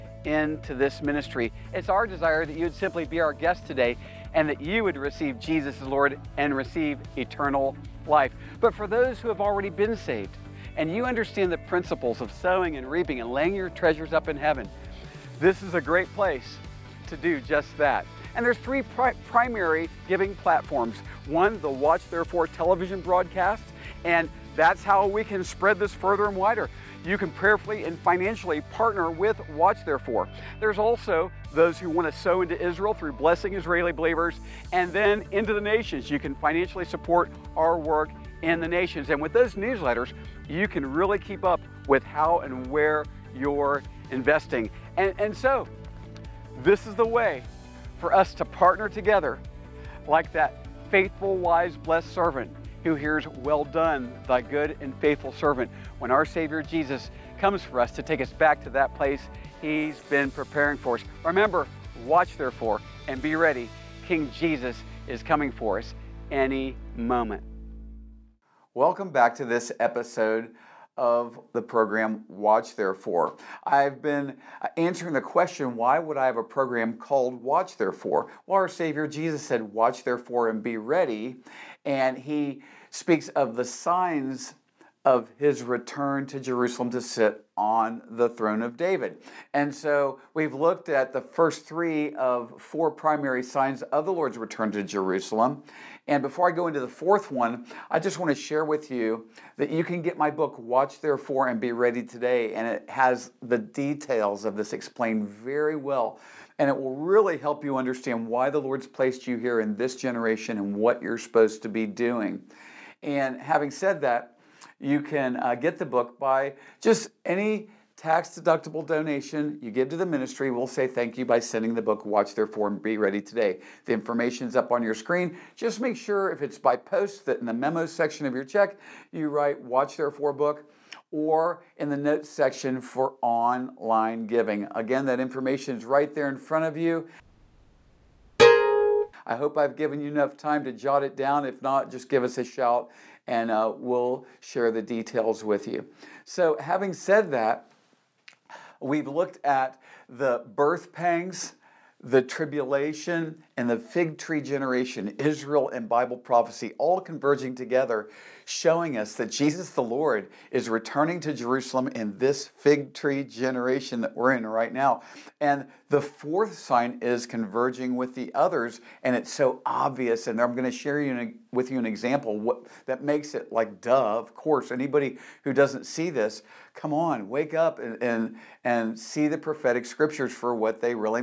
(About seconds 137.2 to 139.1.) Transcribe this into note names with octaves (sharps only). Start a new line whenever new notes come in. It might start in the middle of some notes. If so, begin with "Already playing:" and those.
G#4 A#4 C5